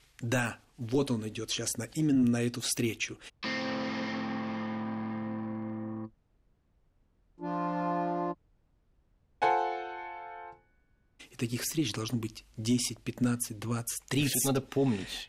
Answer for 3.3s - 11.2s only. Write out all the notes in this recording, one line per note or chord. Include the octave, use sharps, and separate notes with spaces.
A2 C4
F3 D4 F4
F4 A4 C5 F#5 G#5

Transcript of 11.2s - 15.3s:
И таких встреч должно быть 10, 15, 20, 30. Это надо помнить.